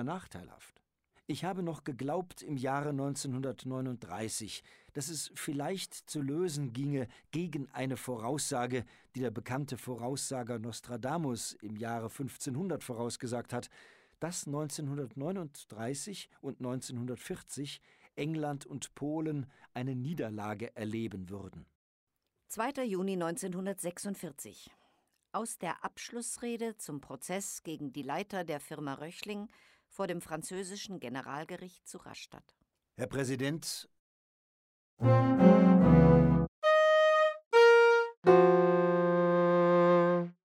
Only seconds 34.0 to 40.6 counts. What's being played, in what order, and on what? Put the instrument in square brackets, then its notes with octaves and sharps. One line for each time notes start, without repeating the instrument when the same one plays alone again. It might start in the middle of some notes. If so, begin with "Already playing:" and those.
[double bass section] A#2 C4
F#3 G#3 C4
C#2 C#3 E3 B3
[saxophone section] D#5
A#4
[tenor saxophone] F3 [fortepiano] F#4